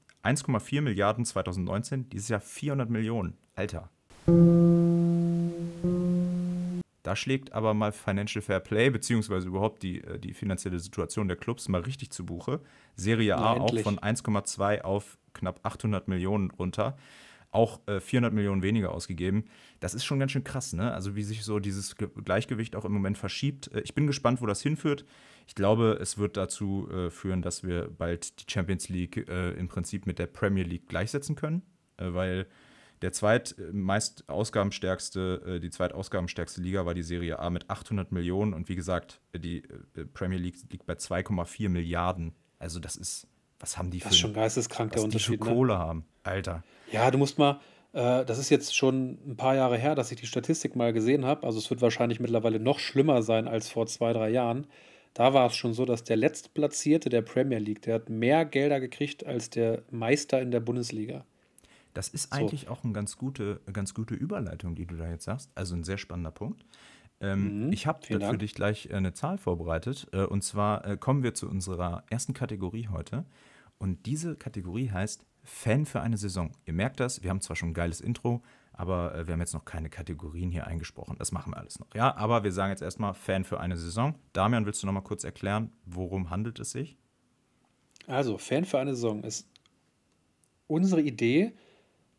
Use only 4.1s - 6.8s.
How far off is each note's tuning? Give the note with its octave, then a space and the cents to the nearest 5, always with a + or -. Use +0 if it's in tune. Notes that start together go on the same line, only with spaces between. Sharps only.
F3 -45
F3 +25